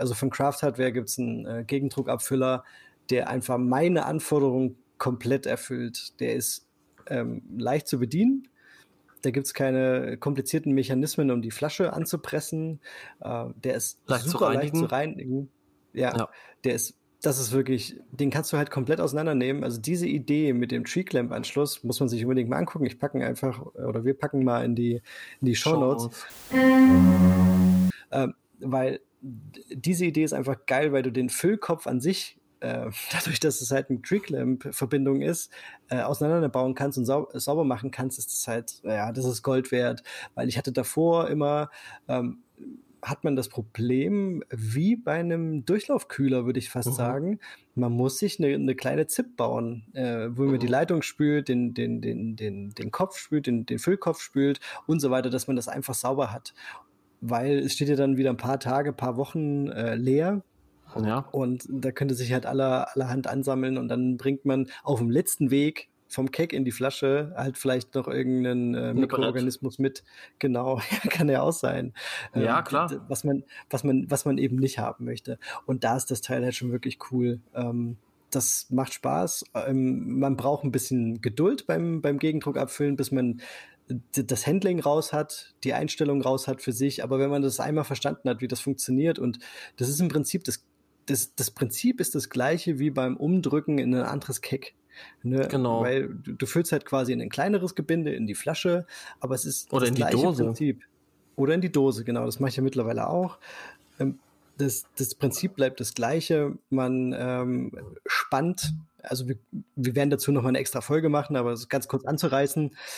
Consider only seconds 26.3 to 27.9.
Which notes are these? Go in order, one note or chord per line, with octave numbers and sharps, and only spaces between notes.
C4
F#2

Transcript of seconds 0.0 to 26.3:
Also von Craft Hardware gibt's einen äh, Gegendruckabfüller, der einfach meine Anforderungen komplett erfüllt. Der ist ähm, leicht zu bedienen. Da gibt's keine komplizierten Mechanismen, um die Flasche anzupressen. Äh, der ist leicht super zu leicht zu reinigen. Ja, ja, der ist das ist wirklich, den kannst du halt komplett auseinandernehmen. Also diese Idee mit dem Tree Clamp Anschluss muss man sich unbedingt mal angucken. Ich packen einfach, oder wir packen mal in die, in die Show Notes,